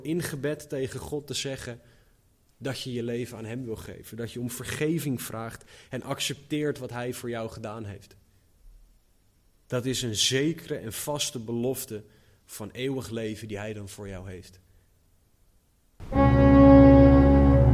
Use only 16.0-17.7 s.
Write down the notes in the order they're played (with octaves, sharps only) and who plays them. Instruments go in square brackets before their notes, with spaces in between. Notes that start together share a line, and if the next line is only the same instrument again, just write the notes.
[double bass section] C#2 B2 C#4